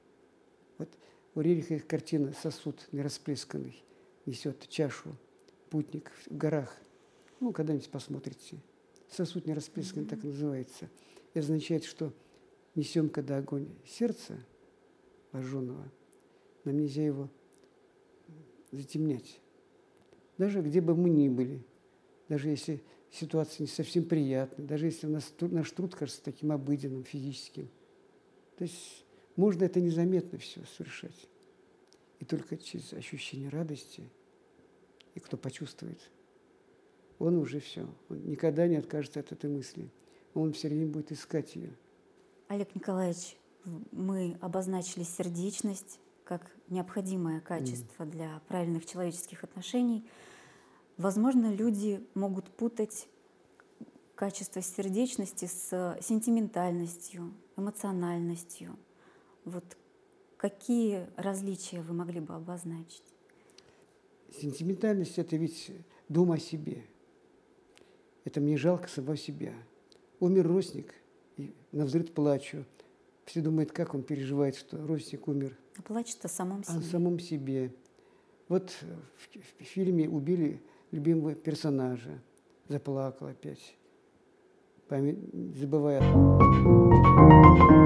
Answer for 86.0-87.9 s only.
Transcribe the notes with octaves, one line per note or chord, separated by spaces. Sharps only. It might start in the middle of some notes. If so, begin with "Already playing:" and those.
Already playing: F#1 C6
F#2 C#3
C2 C#6
A#2 F3
F1 A#5
C#6
D#2 D#3 F#3 C6
A#5
F2 C6
C6
D#3